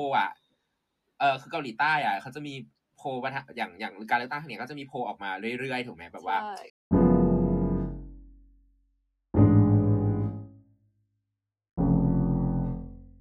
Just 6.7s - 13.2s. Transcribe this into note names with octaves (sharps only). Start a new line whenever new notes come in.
F#1 F#2 F3 G#3 B3
A1 G#2 G#3 D4
F1 F2 C#3